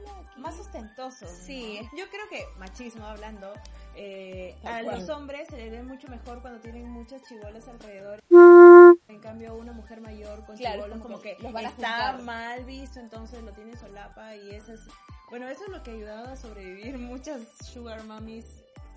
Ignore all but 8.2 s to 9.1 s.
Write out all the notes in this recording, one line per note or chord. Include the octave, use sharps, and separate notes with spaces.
F4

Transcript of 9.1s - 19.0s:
En cambio, una mujer mayor con Claro, chibolos como como que que los van a está juzgar. mal visto, entonces lo tienen solapa y eso es... Bueno, eso es lo que ha ayudado a sobrevivir muchas sugar mummies